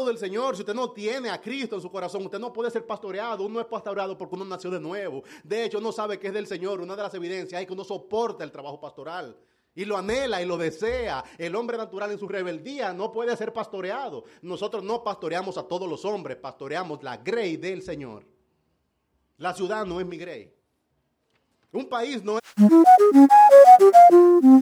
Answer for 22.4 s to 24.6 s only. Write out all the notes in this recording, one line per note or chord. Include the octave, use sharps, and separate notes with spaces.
G#3
E4
F#5
G#4
C#4
G#5
C#5
F#5
G4
F5
F4
C4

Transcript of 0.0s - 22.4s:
del Señor, si usted no tiene a Cristo en su corazón, usted no puede ser pastoreado. Uno es pastoreado porque uno nació de nuevo. De hecho, no sabe que es del Señor. Una de las evidencias es que uno soporta el trabajo pastoral. Y lo anhela y lo desea. El hombre natural en su rebeldía no puede ser pastoreado. Nosotros no pastoreamos a todos los hombres, pastoreamos la grey del Señor. La ciudad no es mi grey. Un país no